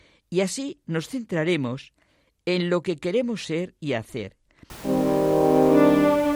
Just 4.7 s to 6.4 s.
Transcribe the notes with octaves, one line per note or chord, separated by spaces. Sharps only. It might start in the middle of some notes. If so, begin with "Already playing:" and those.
D#3 G3 C4
D4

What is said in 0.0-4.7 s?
Y así nos centraremos en lo que queremos ser y hacer,